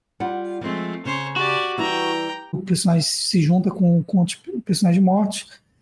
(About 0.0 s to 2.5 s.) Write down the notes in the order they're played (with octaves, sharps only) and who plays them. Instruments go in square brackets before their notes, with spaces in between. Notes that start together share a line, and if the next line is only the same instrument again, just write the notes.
[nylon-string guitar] G3 F4 F#5
[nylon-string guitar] F3 G#3 [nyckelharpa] A3 C4
[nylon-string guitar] C#3 [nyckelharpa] C5 C#5
[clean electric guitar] F#4 [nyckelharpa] G4 D5
[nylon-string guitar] E3 G3 E4 [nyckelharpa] G5 A#5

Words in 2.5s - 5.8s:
O personagem se junta com, com outros personagens mortos.